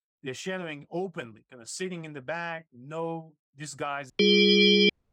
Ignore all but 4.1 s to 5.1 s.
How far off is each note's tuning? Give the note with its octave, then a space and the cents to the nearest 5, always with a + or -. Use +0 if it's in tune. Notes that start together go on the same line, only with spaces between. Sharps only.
G3 +0 F4 +0 G#4 +0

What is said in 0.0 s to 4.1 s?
they're shadowing openly, kind of sitting in the back, no disguise.